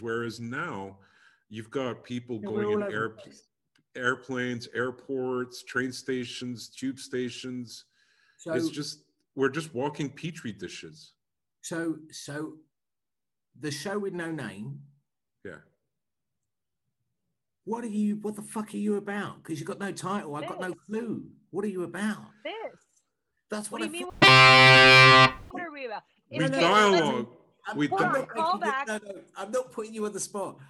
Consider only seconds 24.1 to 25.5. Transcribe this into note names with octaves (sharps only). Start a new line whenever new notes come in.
G4 C5